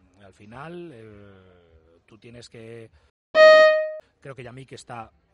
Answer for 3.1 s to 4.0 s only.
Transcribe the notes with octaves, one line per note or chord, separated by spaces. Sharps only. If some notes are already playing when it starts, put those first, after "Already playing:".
D#5